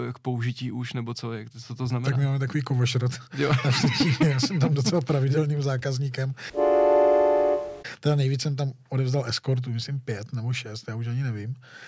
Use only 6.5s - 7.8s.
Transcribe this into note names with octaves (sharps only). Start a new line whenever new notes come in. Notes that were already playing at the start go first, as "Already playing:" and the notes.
D4 F4 F#4 G#4 A4 D5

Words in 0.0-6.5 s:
k použití už, nebo co, jak, co to znamená? Tak my máme takový kovošrot. Já jsem tam docela pravidelným zákazníkem.